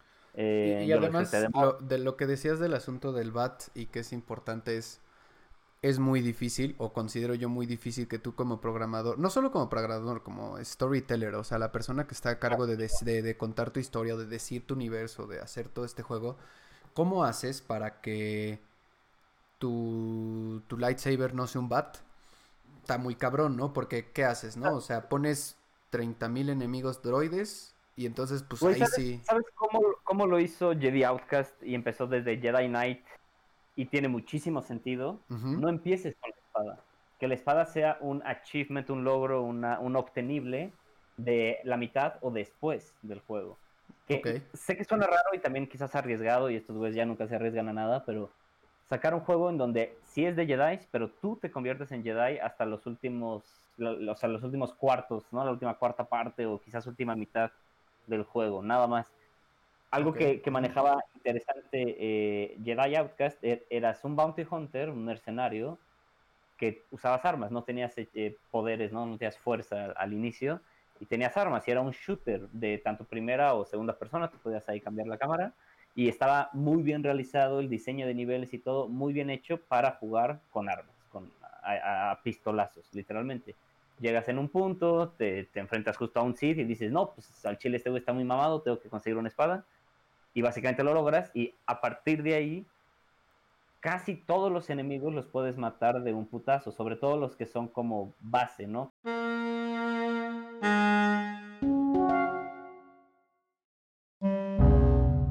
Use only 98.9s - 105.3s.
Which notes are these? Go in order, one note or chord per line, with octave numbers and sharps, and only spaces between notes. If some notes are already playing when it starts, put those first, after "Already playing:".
A#3
G#3
C#4
F#4
F5
G3
B1 E2 C#3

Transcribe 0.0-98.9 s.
Eh, y, además, de lo que decías del asunto del BAT y que es importante es, es muy difícil, o considero yo muy difícil que tú como programador, no solo como programador, como storyteller, o sea, la persona que está a cargo de, de, de contar tu historia, de decir tu universo, de hacer todo este juego, ¿Cómo haces para que tu, tu lightsaber no sea un bat? Está muy cabrón, ¿no? Porque, ¿qué haces, no? O sea, pones 30.000 enemigos droides y entonces, pues ahí sí. ¿Sabes cómo, lo hizo Jedi Outcast y empezó desde Jedi Knight y tiene muchísimo sentido? No empieces con la espada. Que la espada sea un achievement, un logro, una, un obtenible de la mitad o después del juego. Que Sé que suena raro y también quizás arriesgado, y estos güeyes ya nunca se arriesgan a nada, pero sacar un juego en donde sí es de Jedi, pero tú te conviertes en Jedi hasta los últimos, o sea, los últimos cuartos, ¿no? La última cuarta parte o quizás última mitad del juego, nada más. Algo que, manejaba interesante eh, Jedi Outcast er, eras un bounty hunter, un mercenario, que usabas armas, no tenías eh, poderes, ¿no? no tenías fuerza al inicio y tenías armas y era un shooter de tanto primera o segunda persona, tú podías ahí cambiar la cámara y estaba muy bien realizado el diseño de niveles y todo, muy bien hecho para jugar con armas, con, a, pistolazos, literalmente. Llegas en un punto, te, te, enfrentas justo a un Sith y dices, no, pues al chile este güey está muy mamado, tengo que conseguir una espada. Y básicamente lo logras y a partir de ahí casi todos los enemigos los puedes matar de un putazo, sobre todo los que son como base, ¿no?